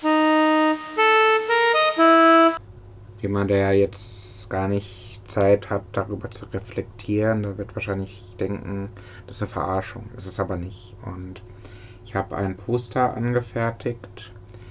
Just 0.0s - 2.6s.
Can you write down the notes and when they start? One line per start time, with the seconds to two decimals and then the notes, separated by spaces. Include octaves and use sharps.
0.04 D#4
0.98 A4
1.49 A#4
1.74 D#5
1.98 E4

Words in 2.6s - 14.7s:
jemand, der jetzt gar nicht Zeit hat, darüber zu reflektieren, der wird wahrscheinlich denken, das ist eine Verarschung. Ist es aber nicht. Und ich habe ein Poster angefertigt.